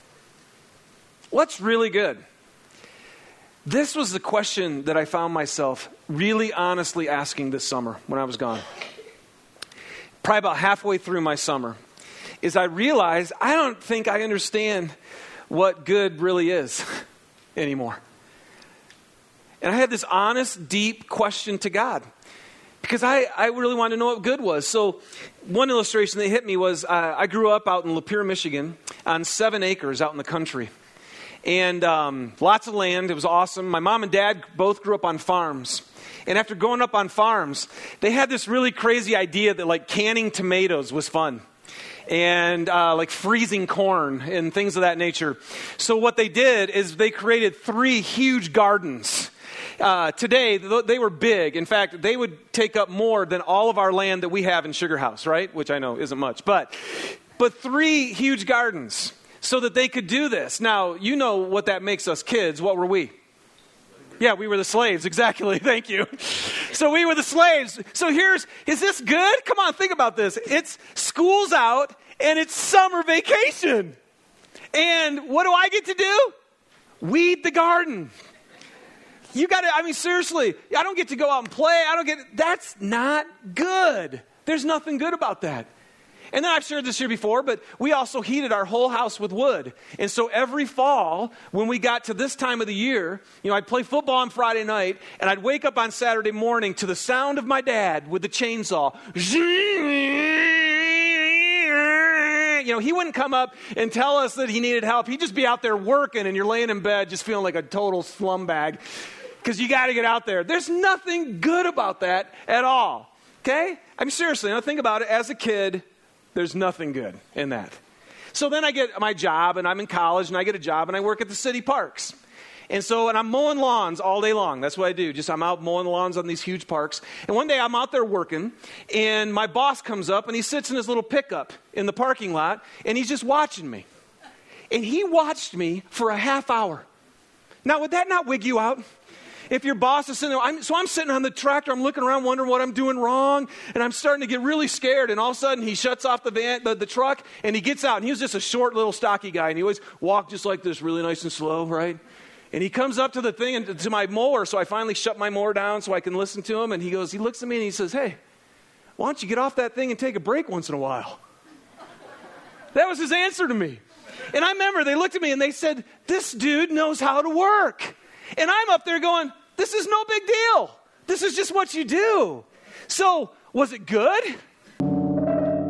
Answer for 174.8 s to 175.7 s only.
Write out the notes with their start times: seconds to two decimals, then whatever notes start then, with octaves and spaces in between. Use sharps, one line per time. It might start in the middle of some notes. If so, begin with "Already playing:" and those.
Already playing: F#2 D3
175.17 D#5
175.27 E5
175.38 D#5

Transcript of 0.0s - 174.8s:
What's really good? This was the question that I found myself really honestly asking this summer when I was gone. Probably about halfway through my summer, is I realized I don't think I understand what good really is anymore. And I had this honest, deep question to God because I, I really wanted to know what good was. So, one illustration that hit me was uh, I grew up out in Lapeer, Michigan, on seven acres out in the country. And um, lots of land. It was awesome. My mom and dad both grew up on farms. And after growing up on farms, they had this really crazy idea that like canning tomatoes was fun and uh, like freezing corn and things of that nature. So, what they did is they created three huge gardens uh, today, they were big. In fact, they would take up more than all of our land that we have in Sugar House, right? Which I know isn't much. But, but three huge gardens so that they could do this. Now, you know what that makes us kids. What were we? Yeah, we were the slaves. Exactly. Thank you. So we were the slaves. So here's, is this good? Come on, think about this. It's school's out and it's summer vacation. And what do I get to do? Weed the garden. You got to, I mean, seriously, I don't get to go out and play. I don't get, that's not good. There's nothing good about that. And then I've shared this here before, but we also heated our whole house with wood. And so every fall, when we got to this time of the year, you know, I'd play football on Friday night, and I'd wake up on Saturday morning to the sound of my dad with the chainsaw. You know, he wouldn't come up and tell us that he needed help. He'd just be out there working, and you're laying in bed just feeling like a total slum bag because you got to get out there. There's nothing good about that at all. Okay? I mean, seriously, now think about it. As a kid, there's nothing good in that. So then I get my job, and I'm in college, and I get a job, and I work at the city parks. And so, and I'm mowing lawns all day long. That's what I do. Just I'm out mowing lawns on these huge parks. And one day I'm out there working, and my boss comes up, and he sits in his little pickup in the parking lot, and he's just watching me. And he watched me for a half hour. Now, would that not wig you out? If your boss is sitting there, I'm, so I'm sitting on the tractor, I'm looking around, wondering what I'm doing wrong, and I'm starting to get really scared. And all of a sudden, he shuts off the van, the, the truck, and he gets out. And he was just a short, little, stocky guy, and he always walked just like this, really nice and slow, right? And he comes up to the thing and to my mower, so I finally shut my mower down so I can listen to him. And he goes, he looks at me and he says, "Hey, why don't you get off that thing and take a break once in a while?" That was his answer to me. And I remember they looked at me and they said, This dude knows how to work. And I'm up there going, this is no big deal. This is just what you do. So, was it good?